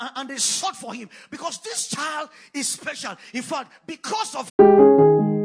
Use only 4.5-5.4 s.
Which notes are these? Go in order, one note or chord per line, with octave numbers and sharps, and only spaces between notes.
G#3 G4
C#4 G#4
D#3 G#4
G#3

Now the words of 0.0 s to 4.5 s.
and they sought for him because this child is special. In fact, because of